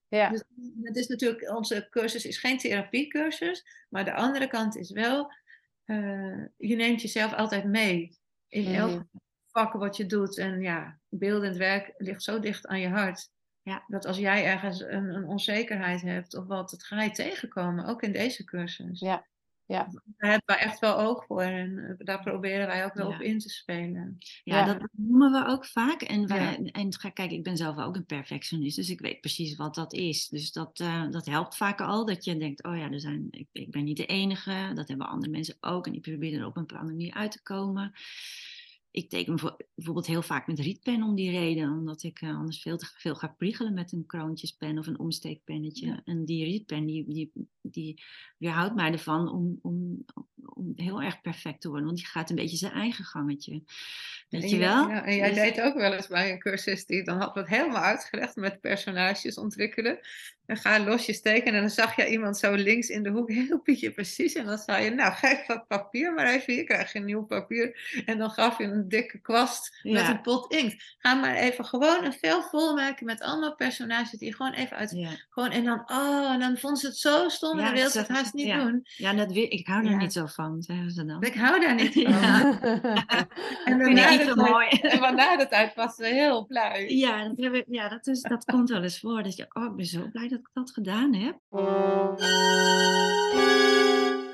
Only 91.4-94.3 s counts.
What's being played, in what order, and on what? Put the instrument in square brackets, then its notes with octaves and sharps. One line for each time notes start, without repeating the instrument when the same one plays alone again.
[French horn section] F#3 G3
[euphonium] F#3 [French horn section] G#4 [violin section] A#5 F#6 G6
[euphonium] C4 [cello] G4 [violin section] F#5 G#6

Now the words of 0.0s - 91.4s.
ja. Dus het is natuurlijk, onze cursus is geen therapiecursus, maar de andere kant is wel, uh, je neemt jezelf altijd mee in mm. elk vak wat je doet. En ja, beeldend werk ligt zo dicht aan je hart. Ja. Dat als jij ergens een, een onzekerheid hebt of wat, dat ga je tegenkomen, ook in deze cursus. Ja. Ja. Daar hebben wij echt wel oog voor en eh, daar proberen wij ook wel ja. op in te spelen. Ja, ja, dat noemen we ook vaak. En, wij, en kijk, ik ben zelf ook een perfectionist, dus ik weet precies wat dat is. Dus dat, uh, dat helpt vaak al, dat je denkt, oh ja, er zijn, ik, ik ben niet de enige, dat hebben andere mensen ook. En die proberen er op een bepaalde manier uit te komen ik teken bijvoorbeeld heel vaak met rietpen om die reden, omdat ik uh, anders veel te veel ga priegelen met een kroontjespen of een omsteekpennetje. En die rietpen die, die, die weerhoudt mij ervan om, om, om heel erg perfect te worden, want die gaat een beetje zijn eigen gangetje. Weet je wel? Ja, en jij dus... deed ook wel eens bij een cursus die dan had het helemaal uitgelegd met personages ontwikkelen. En ga losjes tekenen en dan zag je iemand zo links in de hoek heel pietje precies. En dan zei je, nou geef dat papier maar even, hier krijg je een nieuw papier. En dan gaf je een dikke kwast met een pot inkt. Ga maar even gewoon een vel volmaken met allemaal personages die gewoon even uit... Ja. Gewoon, en dan, oh, en dan vond ze het zo stom en dan wil ze het haast niet doen. Ja, dat weer, ik hou er niet zo van, zeggen ze dan. Ik hou daar niet van. en daarna de, mooi. En na de tijd was ze heel blij. Ja, dat, ik, ja dat, is, dat komt wel eens voor. Dat je, oh, ik ben zo blij dat ik dat gedaan heb.